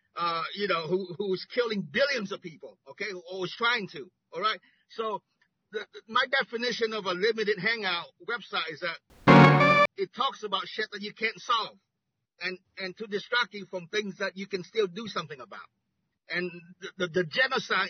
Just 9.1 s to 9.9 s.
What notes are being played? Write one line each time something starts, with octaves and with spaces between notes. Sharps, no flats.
D3 F#3 A#3 C#4 C5
C#5
D5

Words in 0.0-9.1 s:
uh, you know, who who's killing billions of people, okay, or was trying to. All right, so the, my definition of a limited hangout website is that